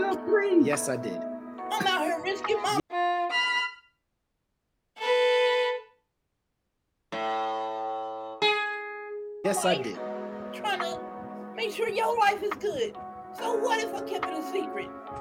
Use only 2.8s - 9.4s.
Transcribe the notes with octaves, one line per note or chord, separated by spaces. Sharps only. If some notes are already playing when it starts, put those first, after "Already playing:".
F4
B5 F6
A4 B4
A2
G#4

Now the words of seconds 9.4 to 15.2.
Yes, I did. Trying to make sure your life is good. So what if I kept it a secret?